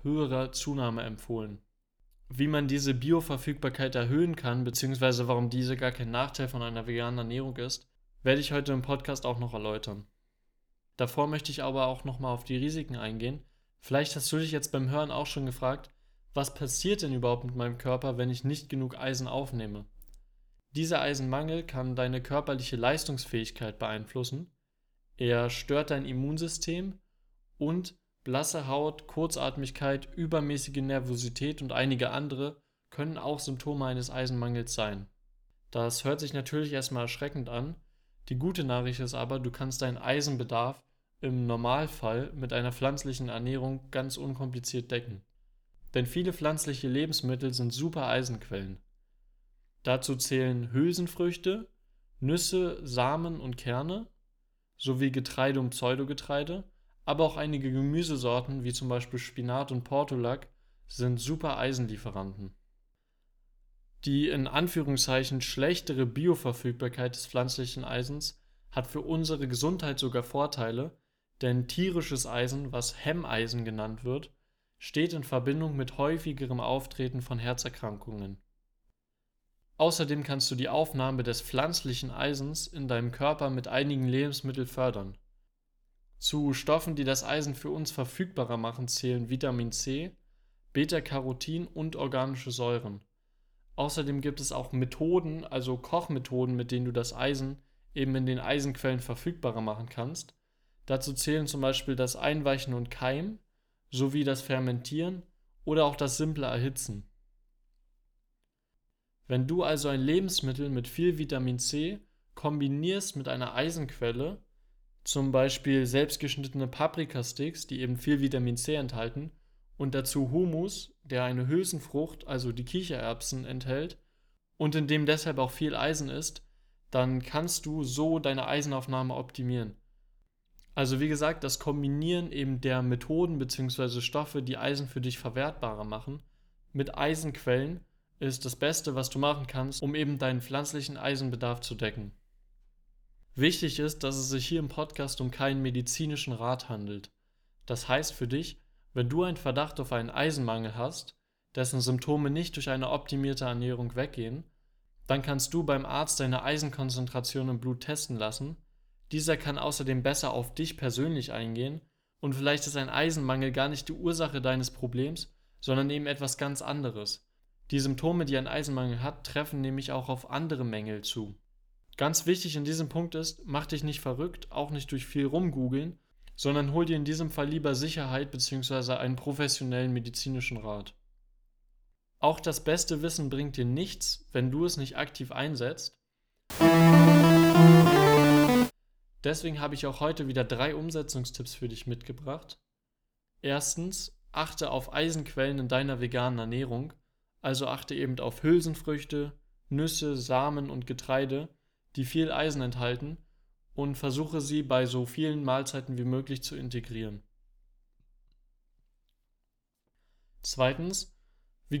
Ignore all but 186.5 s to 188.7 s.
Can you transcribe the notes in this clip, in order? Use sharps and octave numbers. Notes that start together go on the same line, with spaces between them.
E3 E4
D4
D4
E4
E3 F4
D3 F4
G4
A4
D4
B3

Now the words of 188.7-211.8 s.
Deswegen habe ich auch heute wieder drei Umsetzungstipps für dich mitgebracht. Erstens, achte auf Eisenquellen in deiner veganen Ernährung, also achte eben auf Hülsenfrüchte, Nüsse, Samen und Getreide, die viel Eisen enthalten, und versuche sie bei so vielen Mahlzeiten wie möglich zu integrieren. Zweitens, wie